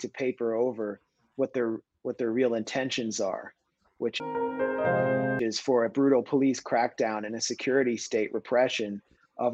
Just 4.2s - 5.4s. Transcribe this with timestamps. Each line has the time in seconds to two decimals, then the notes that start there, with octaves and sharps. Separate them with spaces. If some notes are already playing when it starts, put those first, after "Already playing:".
Already playing: D#3 C4 A#4
4.35 A#4
4.59 G#4 C5
4.78 D#5
4.84 C3 F3 G#3 C4 C5 F5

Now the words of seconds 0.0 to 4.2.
to paper over what their what their real intentions are which